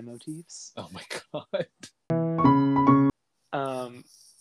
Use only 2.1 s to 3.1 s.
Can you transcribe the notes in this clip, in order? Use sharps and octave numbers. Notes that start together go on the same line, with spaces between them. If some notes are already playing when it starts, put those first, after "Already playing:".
Already playing: E3
C#6
C#3 B5
B5
C#3 C#6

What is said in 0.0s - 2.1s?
motifs. Oh my god.